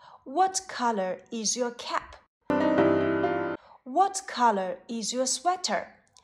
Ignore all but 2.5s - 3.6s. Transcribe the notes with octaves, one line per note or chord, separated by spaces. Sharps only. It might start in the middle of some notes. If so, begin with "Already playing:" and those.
Already playing: G2 E3 G3 B3 C4 D4
D#4
G2 E3 G3 E4
E4
F4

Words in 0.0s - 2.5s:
What color is your cap?